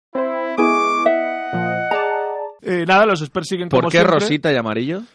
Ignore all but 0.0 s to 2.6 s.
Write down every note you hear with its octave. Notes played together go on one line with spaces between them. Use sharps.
C4 E4 C5
G#3 B3 E4 G#4 C#6 D6
D#5 E5 F#5
A#2 F3
G#4 D5 A5 A#5